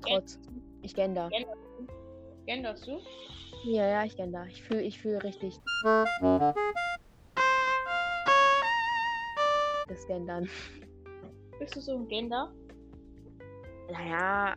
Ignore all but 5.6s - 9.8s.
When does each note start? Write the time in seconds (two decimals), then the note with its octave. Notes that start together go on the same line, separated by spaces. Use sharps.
5.67 F6
5.84 A3
6.05 F5
6.21 F#2
6.39 D3
6.56 G#4
6.76 F5
7.37 C5
7.88 F5
8.26 C#5
8.65 A#5
9.37 D5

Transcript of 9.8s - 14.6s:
das Gendern. Bist du so ein Gender? Naja,